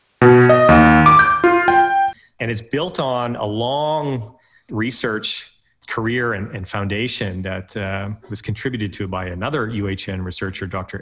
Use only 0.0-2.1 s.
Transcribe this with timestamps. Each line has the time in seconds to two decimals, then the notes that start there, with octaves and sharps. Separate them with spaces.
0.21 B2
0.49 D#5
0.69 D#2
1.06 D6
1.19 G6
1.44 F4
1.68 G5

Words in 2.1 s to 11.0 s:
And it's built on a long research career and, and foundation that uh, was contributed to by another UHN researcher, Dr.